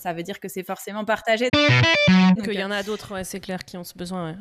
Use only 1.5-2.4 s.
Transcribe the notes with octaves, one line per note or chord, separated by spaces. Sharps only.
D4
B2
E4
D5
F#3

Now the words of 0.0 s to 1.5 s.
ça veut dire que c'est forcément partagé.